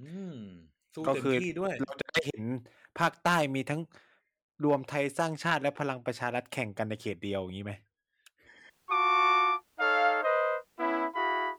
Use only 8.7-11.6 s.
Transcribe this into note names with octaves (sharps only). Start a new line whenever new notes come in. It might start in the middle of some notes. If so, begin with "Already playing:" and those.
F4 F#4 A5 C#6 D6
D#4 A4 C#5 F5
B4 C5 D#5
B3 C#4 E4
E4 F#4 G#4 F5 B5